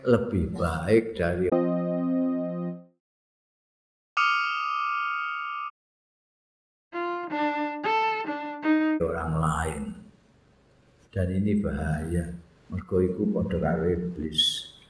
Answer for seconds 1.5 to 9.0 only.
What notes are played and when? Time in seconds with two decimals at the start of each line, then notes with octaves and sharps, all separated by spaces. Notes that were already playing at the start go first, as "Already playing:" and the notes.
1.52 F3 C4 D#5
4.17 D6 D#6 F6 C#7 D#7 F7
6.94 F4
7.30 D4
7.83 A4
8.27 D4
8.62 D#4